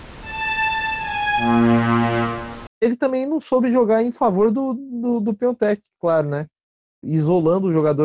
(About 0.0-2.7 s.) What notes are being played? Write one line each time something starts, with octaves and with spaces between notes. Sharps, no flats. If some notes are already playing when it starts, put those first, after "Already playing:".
A5
G#5
A#2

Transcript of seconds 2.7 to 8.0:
ele também não soube jogar em favor do, do, do claro, né? Isolando o jogador